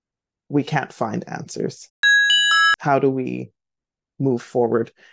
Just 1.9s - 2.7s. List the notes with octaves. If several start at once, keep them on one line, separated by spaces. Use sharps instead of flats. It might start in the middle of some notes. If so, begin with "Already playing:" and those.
G#6
F#7
E6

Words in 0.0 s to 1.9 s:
we can't find answers?